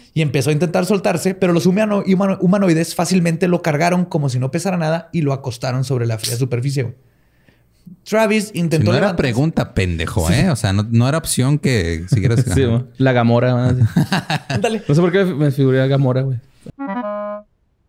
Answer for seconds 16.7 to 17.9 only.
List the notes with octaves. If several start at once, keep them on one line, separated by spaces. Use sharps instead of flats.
C#4
G3
B3
G#3